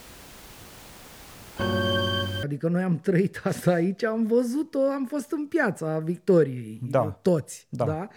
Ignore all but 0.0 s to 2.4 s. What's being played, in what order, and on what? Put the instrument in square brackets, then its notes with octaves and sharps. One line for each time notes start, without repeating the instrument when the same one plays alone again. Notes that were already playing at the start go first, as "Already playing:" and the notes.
[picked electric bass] G2 [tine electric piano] A#2 F#3 [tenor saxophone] C#5 [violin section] G6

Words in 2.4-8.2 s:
Adică noi am trăit asta aici, am văzut-o, am fost în piața Victoriei, Da. uh, toți. Da, Da?